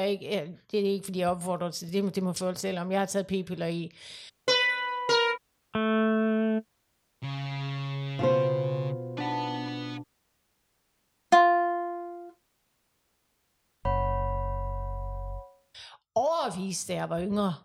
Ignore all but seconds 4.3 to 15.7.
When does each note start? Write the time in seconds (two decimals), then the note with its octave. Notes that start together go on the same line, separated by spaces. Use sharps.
4.48 B4
5.09 A#4
5.75 A3
7.23 C#3
8.19 B2 B3 F4 C5
9.18 D4 B4 F#5
11.32 F4
13.85 F#1 C#5 F#5 B5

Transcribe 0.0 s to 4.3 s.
jeg ikke, ja, det er ikke, fordi jeg opfordrer til det, det må folk selv om. Jeg har taget p-piller i